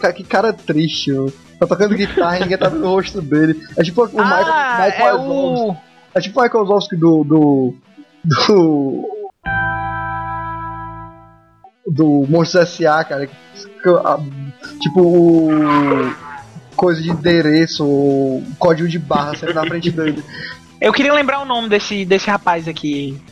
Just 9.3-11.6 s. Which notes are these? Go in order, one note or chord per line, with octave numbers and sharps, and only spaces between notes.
A1 E4 G5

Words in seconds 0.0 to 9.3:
Que, cara triste, mano. Tá tocando guitarra e ninguém tá vendo o rosto dele. É tipo o Michael, Ah, Michael é Wazowski. o. É tipo o Michael Wazowski do. do. do.